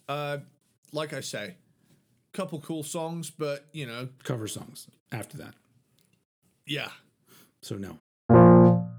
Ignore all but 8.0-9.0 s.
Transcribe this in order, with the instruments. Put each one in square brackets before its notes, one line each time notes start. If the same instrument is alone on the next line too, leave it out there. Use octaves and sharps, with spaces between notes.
[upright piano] A#2 F3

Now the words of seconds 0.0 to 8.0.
Uh, like I say, couple cool songs, but you know, Cover songs after that. yeah, So no.